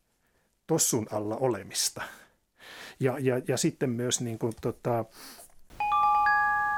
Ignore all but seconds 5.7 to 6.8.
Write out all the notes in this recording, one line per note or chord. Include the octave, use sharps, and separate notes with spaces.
G#5
D6
G#5
G#5
G#6